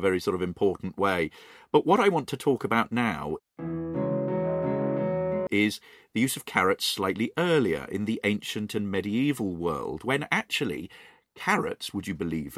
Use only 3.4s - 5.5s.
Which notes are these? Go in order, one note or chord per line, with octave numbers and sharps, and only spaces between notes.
E2 E3
C#3 F#3 G#3
E2 F#3
G#3
C#3 F#3 G#3
E3
E2 F#3
G#3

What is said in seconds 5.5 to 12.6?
is the use of carrots slightly earlier in the ancient and medieval world when actually Carrots, would you believe